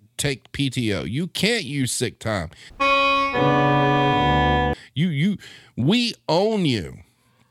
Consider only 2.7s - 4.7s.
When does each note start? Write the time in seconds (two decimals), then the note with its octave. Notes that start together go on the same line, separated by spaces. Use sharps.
2.80 C#4
3.34 C#3 B3 D4
4.17 D2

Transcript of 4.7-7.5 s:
You you we own you.